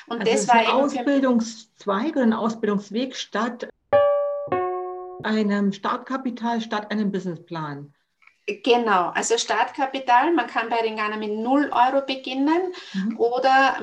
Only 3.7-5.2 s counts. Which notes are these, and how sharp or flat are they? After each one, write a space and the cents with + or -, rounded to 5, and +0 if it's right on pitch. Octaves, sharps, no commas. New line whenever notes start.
D5 -35 G5 +45
F#4 -25 C#5 -35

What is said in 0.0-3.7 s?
und also das war ein Ausbildungszweig oder ein Ausbildungsweg statt